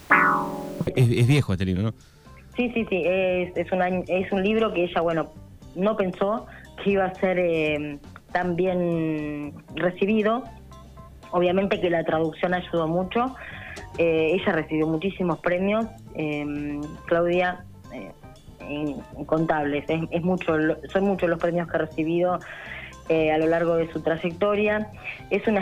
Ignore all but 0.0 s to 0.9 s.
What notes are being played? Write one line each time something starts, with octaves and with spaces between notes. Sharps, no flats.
E3 F#3 G#3 C#4 D4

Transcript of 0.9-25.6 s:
es, viejo este libro, ¿no? Sí, sí, sí. Es, es, un es un libro que ella, bueno, no pensó que iba a ser eh, tan bien recibido. Obviamente que la traducción ayudó mucho. Eh, ella recibió muchísimos premios. Eh, Claudia incontables. Es, mucho, son muchos los premios que ha recibido eh, a lo largo de su trayectoria. Es una